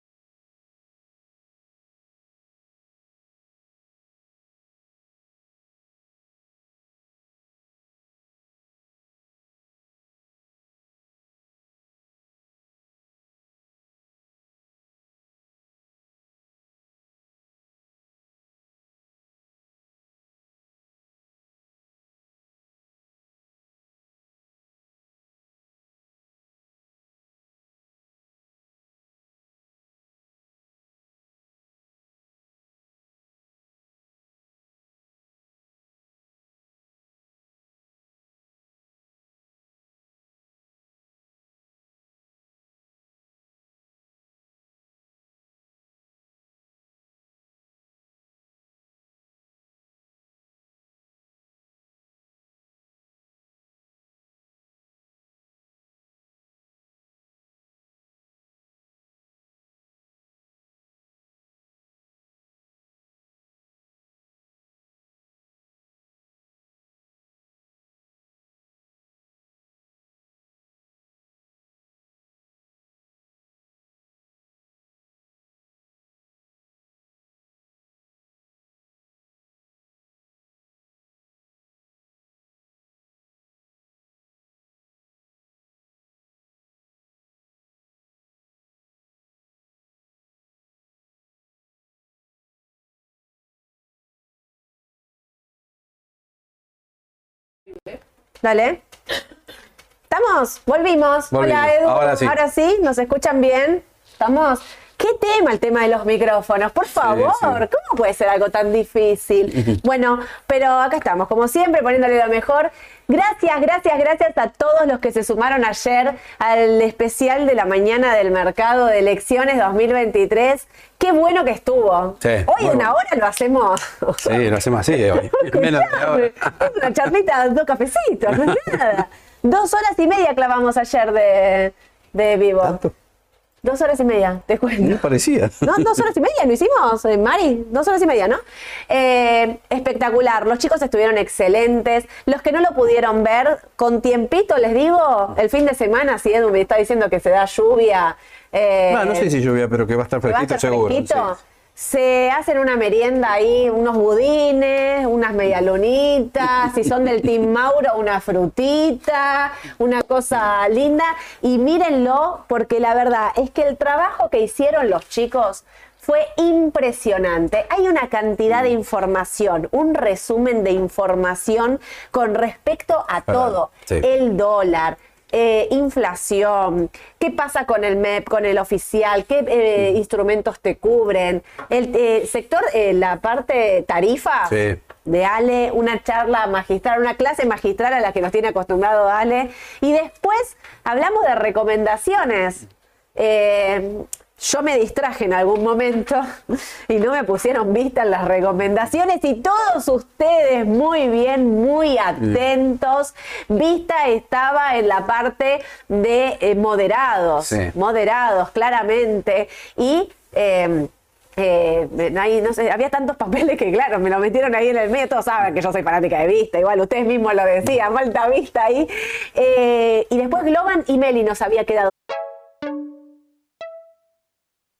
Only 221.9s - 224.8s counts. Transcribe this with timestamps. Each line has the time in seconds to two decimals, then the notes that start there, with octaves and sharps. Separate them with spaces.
222.09 A#4 C#5 E5 G#5
222.62 D4 C#5
223.61 E5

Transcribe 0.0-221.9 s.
Dale. ¿Estamos? Volvimos. Volvimos. Hola, Edu. Ahora sí. Ahora sí, ¿nos escuchan bien? ¿Estamos? ¿Qué tema el tema de los micrófonos? Por favor, sí. ¿cómo puede ser algo tan difícil? bueno, pero acá estamos, como siempre, poniéndole lo mejor. Gracias, gracias, gracias a todos los que se sumaron ayer al especial de la mañana del mercado de elecciones 2023. Qué bueno que estuvo. Sí, Hoy una bueno. hora lo hacemos. Sí, lo hacemos así hoy. Menos de es una charlita, dos cafecitos, no es nada. Dos horas y media clavamos ayer de, de vivo. ¿Tanto? Dos horas y media, te No cuento. parecía. No, dos horas y media, lo hicimos, eh, Mari, dos horas y media, ¿no? Eh, espectacular, los chicos estuvieron excelentes, los que no lo pudieron ver, con tiempito les digo, el fin de semana, si Edu me está diciendo que se da lluvia. eh, No, no sé si lluvia, pero que va a estar que va a fresquito estar seguro. fresquito. sí. Se hacen una merienda ahí, unos budines, unas medialunitas, si son del Team Mauro, una frutita, una cosa linda. Y mírenlo, porque la verdad es que el trabajo que hicieron los chicos fue impresionante. Hay una cantidad de información, un resumen de información con respecto a todo. sí. El dólar, eh, inflación, qué pasa con el MEP, con el oficial, qué eh, instrumentos te cubren, el eh, sector, eh, la parte tarifa Sí. de Ale, una charla magistral, una clase magistral a la que nos tiene acostumbrado Ale, y después hablamos de recomendaciones. Eh, yo me distraje en algún momento y no me pusieron vista en las recomendaciones y todos ustedes muy bien, muy atentos. Vista estaba en la parte de eh, moderados, Sí. moderados claramente y... eh, eh, ahí, no sé, había tantos papeles que, claro, me lo metieron ahí en el medio. Todos saben que yo soy fanática de vista, igual ustedes mismos lo decían, falta vista ahí. Eh, y después Globan y Meli nos había quedado.